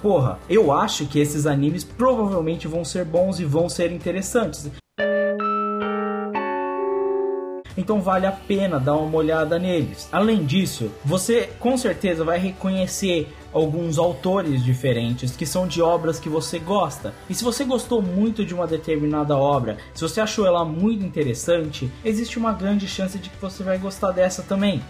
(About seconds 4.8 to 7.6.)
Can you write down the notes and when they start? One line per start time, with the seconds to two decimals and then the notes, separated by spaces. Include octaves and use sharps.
5.00 G#3 D5
5.40 E6
5.82 G4 A4 A#4
6.35 C#4 F#4 A5
6.78 G4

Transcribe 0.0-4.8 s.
Porra, eu acho que esses animes provavelmente vão ser bons e vão ser interessantes.